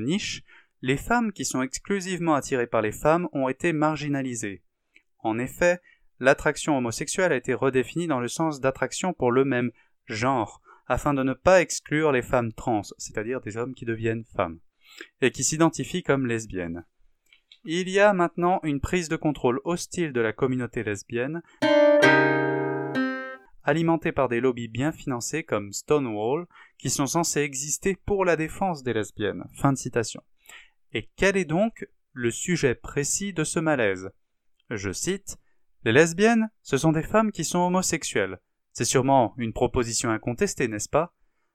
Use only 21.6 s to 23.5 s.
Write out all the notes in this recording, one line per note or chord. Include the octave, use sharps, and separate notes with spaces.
D4 D#4
C#3 D#4 G4 A#4
C4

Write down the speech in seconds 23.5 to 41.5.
alimentée par des lobbies bien financés comme Stonewall, qui sont censés exister pour la défense des lesbiennes. Fin de citation. Et quel est donc le sujet précis de ce malaise? Je cite Les lesbiennes, ce sont des femmes qui sont homosexuelles. C'est sûrement une proposition incontestée, n'est-ce pas?